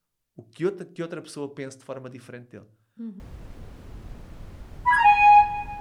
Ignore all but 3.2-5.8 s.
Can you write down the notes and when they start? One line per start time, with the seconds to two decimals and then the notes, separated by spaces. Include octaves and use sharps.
4.86 B5
4.92 G#6
4.97 A#5
5.03 G#5